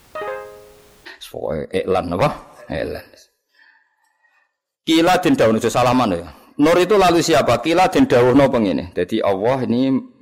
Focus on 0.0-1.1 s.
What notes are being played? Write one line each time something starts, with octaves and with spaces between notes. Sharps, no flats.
D#5
G#4
C5